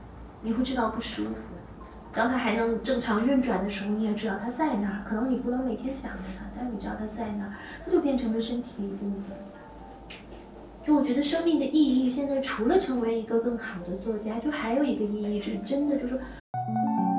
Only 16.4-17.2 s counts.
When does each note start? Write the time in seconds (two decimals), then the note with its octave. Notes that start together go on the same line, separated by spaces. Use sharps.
16.54 B2 F#5
16.68 A3
16.76 F#5
16.83 C#4 A5
16.98 F#3 G5